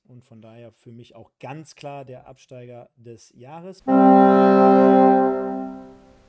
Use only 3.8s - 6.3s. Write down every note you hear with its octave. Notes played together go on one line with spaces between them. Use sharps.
C3 G3 C4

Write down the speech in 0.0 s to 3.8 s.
und von daher für mich auch ganz klar der Absteiger des Jahres.